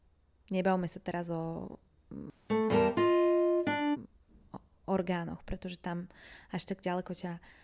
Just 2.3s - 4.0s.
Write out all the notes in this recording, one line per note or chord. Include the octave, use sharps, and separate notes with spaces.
A3
E2 G3 G4 A#4 A5
F4 D#5
D4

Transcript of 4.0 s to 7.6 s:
o orgánoch, pretože tam až tak ďaleko ťa